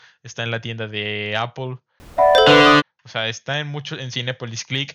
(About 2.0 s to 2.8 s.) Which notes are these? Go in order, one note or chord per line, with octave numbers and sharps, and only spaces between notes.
D5 E5 F#5 B5
A4 C5
D3 B4
D#6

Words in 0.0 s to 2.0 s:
está en la tienda de Apple.